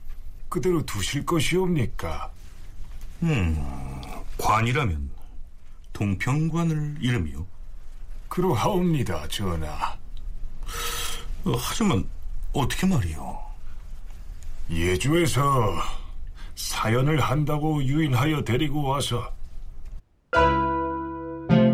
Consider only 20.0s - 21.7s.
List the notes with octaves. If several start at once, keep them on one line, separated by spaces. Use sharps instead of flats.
C#2 E4 B4 B5 F6
C3 F3 A3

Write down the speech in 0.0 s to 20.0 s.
그대로 두실 것이옵니까? 음, 관이라면 동평관을 이름이요? 그러하옵니다, 전하. 어, 하지만 어떻게 말이요? 예주에서 사연을 한다고 유인하여 데리고 와서